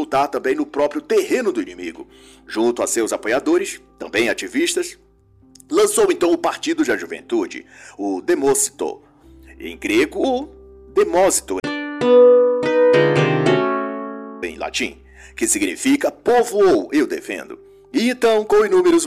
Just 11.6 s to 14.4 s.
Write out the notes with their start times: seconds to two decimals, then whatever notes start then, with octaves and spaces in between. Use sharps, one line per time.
11.64 D4 D5
12.01 B3
12.63 D#4 B4
12.93 D3 G#3 D#4 F4
13.16 C3 D#3 D4 C5
13.46 A3 C#4 F#4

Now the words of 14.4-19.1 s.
em latim, que significa povo ou eu defendo. E então, com inúmeros